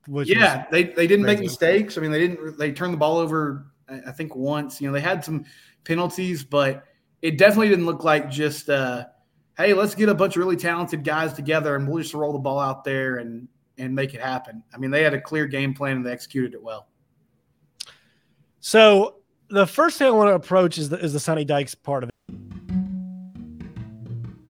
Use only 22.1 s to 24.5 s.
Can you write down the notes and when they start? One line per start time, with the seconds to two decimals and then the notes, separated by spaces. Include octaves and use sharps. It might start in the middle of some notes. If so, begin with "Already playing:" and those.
22.29 G1
22.51 F3
22.69 F#3
22.86 F#3
23.35 D#2
23.60 D#3
23.76 A2
24.06 A#2
24.24 D#4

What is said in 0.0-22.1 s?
Which yeah, they they didn't make mistakes. I mean, they didn't. They turned the ball over. I think once. You know, they had some penalties, but it definitely didn't look like just uh, hey, let's get a bunch of really talented guys together and we'll just roll the ball out there and and make it happen. I mean, they had a clear game plan and they executed it well. So the first thing I want to approach is the is the Sonny Dykes part of